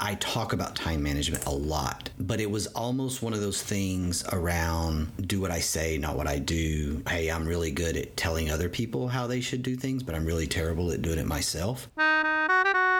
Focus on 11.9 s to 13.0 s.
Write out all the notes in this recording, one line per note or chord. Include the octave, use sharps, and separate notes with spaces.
D#4
D#4
F#4
G4
F#4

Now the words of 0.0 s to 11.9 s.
I talk about time management a lot, but it was almost one of those things around do what I say, not what I do. Hey, I'm really good at telling other people how they should do things, but I'm really terrible at doing it myself.